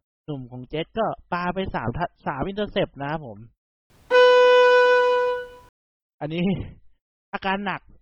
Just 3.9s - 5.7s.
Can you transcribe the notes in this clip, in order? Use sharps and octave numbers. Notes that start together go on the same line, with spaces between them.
B4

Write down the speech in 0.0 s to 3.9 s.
หนุ่มของเจ็ตก็ปาไปสาม touch สาม intercept นะครับผม